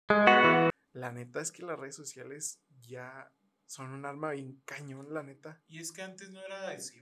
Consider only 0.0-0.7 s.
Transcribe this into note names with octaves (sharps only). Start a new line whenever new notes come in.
G#3
B3 F#4
E3